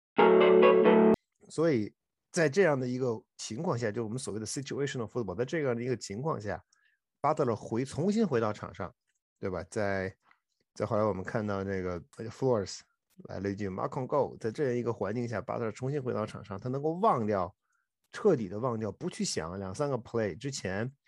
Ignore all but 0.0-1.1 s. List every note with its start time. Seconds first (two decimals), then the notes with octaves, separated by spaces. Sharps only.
0.18 A2 F#3 A3 G#4 A#4
0.41 C5 D5
0.62 B4 C#5
0.85 A2 F#3 A3 A4 B4